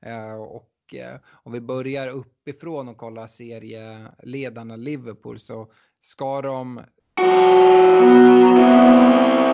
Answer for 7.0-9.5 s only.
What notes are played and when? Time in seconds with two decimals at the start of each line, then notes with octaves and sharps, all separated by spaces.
7.18 F3 F#4
7.99 F#3 B3
8.57 C4 E4